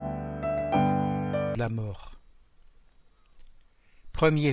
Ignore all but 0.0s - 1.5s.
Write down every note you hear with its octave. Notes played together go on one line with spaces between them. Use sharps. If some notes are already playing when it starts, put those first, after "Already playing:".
Already playing: D2 D3 G3 B3 E5 G5
E5
E5
G2 D3 B3 G5
D5